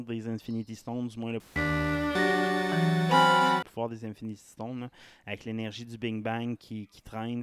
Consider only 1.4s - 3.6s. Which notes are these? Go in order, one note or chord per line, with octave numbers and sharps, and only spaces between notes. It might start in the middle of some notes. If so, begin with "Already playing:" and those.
D#2 D4 B6
F#3 G4 F#5 A6 A#6
E3
C4 C5 G#5 B5 F6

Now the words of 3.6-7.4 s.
pouvoir des Infinity Stones, avec l'énergie du Big Bang qui, traîne,